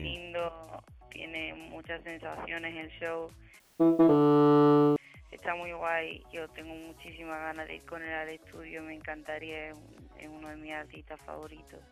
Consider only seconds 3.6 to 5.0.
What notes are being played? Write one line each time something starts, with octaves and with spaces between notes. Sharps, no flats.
E3
E3
D3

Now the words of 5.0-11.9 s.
está muy guay, yo tengo muchísimas ganas de ir con él al estudio, me encantaría, es, es uno de mis artistas favoritos.